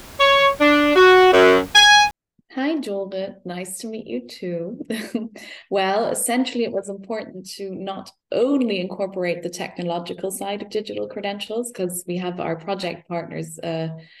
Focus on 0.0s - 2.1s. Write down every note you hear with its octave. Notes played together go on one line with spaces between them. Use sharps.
C#5
D4
F#4
F#2
G#5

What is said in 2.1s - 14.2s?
Hi, Joel. Nice to meet you too. well, essentially, it was important to not only incorporate the technological side of digital credentials, because we have our project partners, uh,